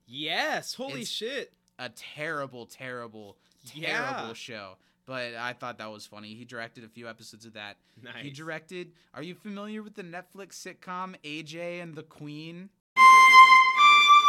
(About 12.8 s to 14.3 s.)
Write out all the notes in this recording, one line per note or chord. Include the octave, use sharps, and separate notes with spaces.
C6
D6